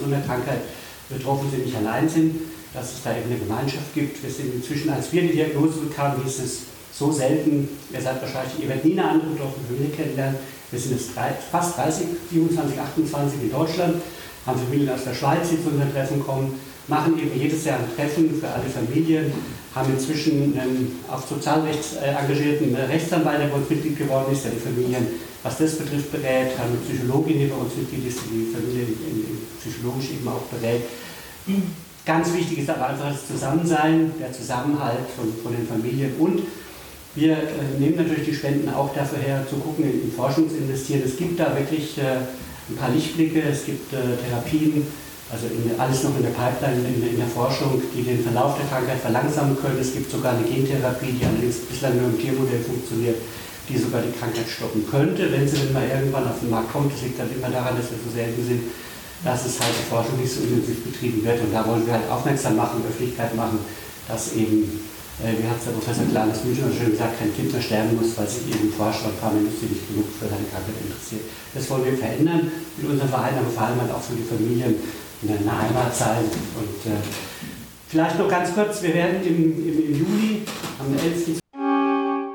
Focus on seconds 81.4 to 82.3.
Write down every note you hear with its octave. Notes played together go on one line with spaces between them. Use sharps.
C#4 G4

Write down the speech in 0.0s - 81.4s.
so einer Krankheit betroffen sind, nicht allein sind, dass es da eben eine Gemeinschaft gibt. Wir sind inzwischen, als wir die Diagnose bekamen, hieß es so selten, ihr seid wahrscheinlich, ihr werdet nie eine andere betroffene Familie kennenlernen. Wir sind jetzt drei, fast 30, 27, 28 in Deutschland, haben Familien aus der Schweiz, die zu unseren Treffen kommen, machen eben jedes Jahr ein Treffen für alle Familien, haben inzwischen einen auf Sozialrecht äh, engagierten Rechtsanwalt, der bei uns Mitglied geworden ist, der die Familien, was das betrifft, berät, haben eine Psychologin, die bei uns Mitglied ist, die die Familie psychologisch eben auch berät. Ganz wichtig ist aber einfach das Zusammensein, der Zusammenhalt von, von den Familien und wir äh, nehmen natürlich die Spenden auch dafür her, zu gucken, in, in Forschung zu investieren. Es gibt da wirklich äh, ein paar Lichtblicke, es gibt äh, Therapien, also in, alles noch in der Pipeline, in, in, der Forschung, die den Verlauf der Krankheit verlangsamen können. Es gibt sogar eine Gentherapie, die allerdings bislang nur im Tiermodell funktioniert, die sogar die Krankheit stoppen könnte, wenn sie dann mal irgendwann auf den Markt kommt. Das liegt dann immer daran, dass wir so selten sind, dass es halt die Forschung nicht so intensiv betrieben wird. Und da wollen wir halt aufmerksam machen, Öffentlichkeit machen, dass eben, wie hat es der Professor Klanes München schön gesagt, kein Kind mehr sterben muss, weil sich eben Forscher und Pharmaindustrie nicht genug für seine Krankheit interessiert. Das wollen wir verändern mit unserem Verein, aber vor allem halt auch für die Familien in einer Heimat sein. Und äh, vielleicht noch ganz kurz, wir werden im, im, im Juli, am 11.,